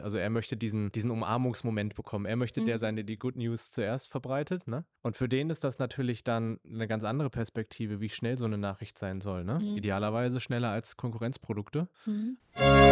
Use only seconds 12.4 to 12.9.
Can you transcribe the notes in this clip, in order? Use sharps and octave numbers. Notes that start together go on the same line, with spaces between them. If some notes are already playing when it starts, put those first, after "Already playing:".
C#2 C#3 G#3 C#5 F5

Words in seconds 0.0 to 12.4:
Also er möchte diesen, diesen Umarmungsmoment bekommen. Er möchte Mhm. der sein, der die Good News zuerst verbreitet. Ne? Und für den ist das natürlich dann eine ganz andere Perspektive, wie schnell so eine Nachricht sein soll. Ne? Mhm. Idealerweise schneller als Konkurrenzprodukte, Mhm.